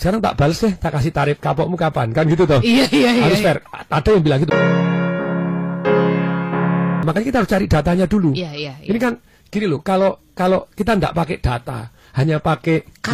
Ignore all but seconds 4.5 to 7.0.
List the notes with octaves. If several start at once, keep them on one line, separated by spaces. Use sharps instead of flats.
C#2 C#3 F3 G#3 A#4 C#5
C#2 C#3 F3 G#3
C#2 C#3 F3 G#3 G#4 C5
C#2 C#3 F3 G#3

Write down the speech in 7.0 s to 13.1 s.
Makanya kita harus cari datanya dulu. Iya, iya, iya. Ini kan gini loh. Kalau kalau kita tidak pakai data, hanya pakai Katanya.